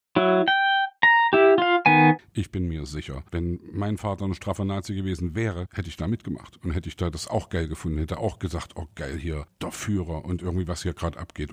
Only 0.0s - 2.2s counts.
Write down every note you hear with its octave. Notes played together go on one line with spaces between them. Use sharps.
F#3 E4
G5
A#5
E4 G4
F4 F5
D#3 B3 G#5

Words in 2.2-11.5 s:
Ich bin mir sicher, wenn mein Vater ein straffer Nazi gewesen wäre, hätte ich da mitgemacht und hätte ich da das auch geil gefunden, hätte auch gesagt, oh geil hier, der Führer und irgendwie was hier gerade abgeht.